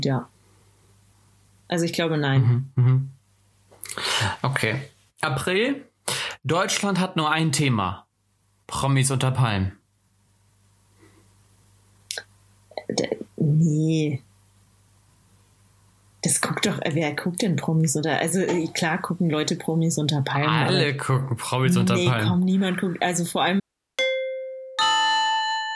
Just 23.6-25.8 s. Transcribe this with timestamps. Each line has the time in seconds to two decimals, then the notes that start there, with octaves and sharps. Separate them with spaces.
23.99 C5 C7
24.79 A5 D#6 E6 A6 F#7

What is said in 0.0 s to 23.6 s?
ja. Also ich glaube, nein. Mhm. okay. April. Deutschland hat nur ein Thema. Promis unter Palmen. D- Nee. Das guckt doch, wer guckt denn Promis unter? Also äh, klar gucken Leute Promis unter Palmen. Alle gucken Promis unter nee, Palmen. komm, niemand guckt. Also vor allem,